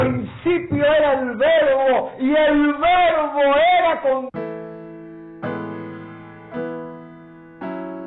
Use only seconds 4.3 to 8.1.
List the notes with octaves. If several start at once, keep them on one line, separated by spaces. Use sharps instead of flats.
E3 A3 E4
A2 E3 G#3 B3
E3 B3 E4
F#3 C#4 E4